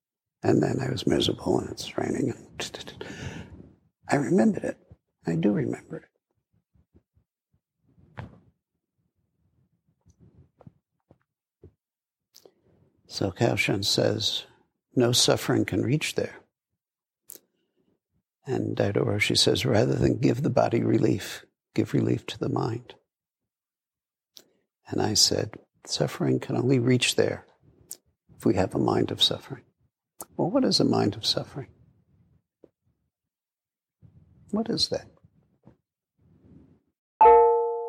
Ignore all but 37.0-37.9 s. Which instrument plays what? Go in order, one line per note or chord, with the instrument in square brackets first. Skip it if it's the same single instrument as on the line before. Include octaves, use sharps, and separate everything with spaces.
[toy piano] A#4 F5 A5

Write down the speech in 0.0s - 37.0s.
and then I was miserable and it's raining, and I remembered it. I do remember it. So Caoshan says, no suffering can reach there. And Daido Roshi says, rather than give the body relief, give relief to the mind. And I said, suffering can only reach there if we have a mind of suffering. Well, what is a mind of suffering? What is that?